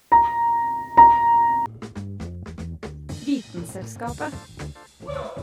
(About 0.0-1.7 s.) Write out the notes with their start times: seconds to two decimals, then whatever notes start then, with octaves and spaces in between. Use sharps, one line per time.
0.12 A#5
0.97 A#5